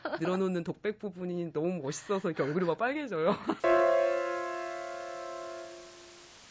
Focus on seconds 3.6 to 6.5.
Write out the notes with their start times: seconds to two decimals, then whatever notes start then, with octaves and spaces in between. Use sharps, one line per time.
3.64 F4 C5 C#5 E5